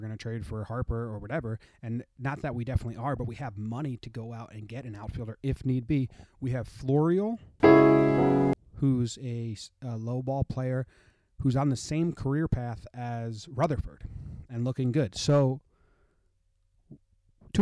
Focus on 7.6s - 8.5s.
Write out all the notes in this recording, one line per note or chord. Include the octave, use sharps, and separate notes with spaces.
C#3 G#3 C#4 E4 F#4 G#4 C#5
C#3 F#3 B3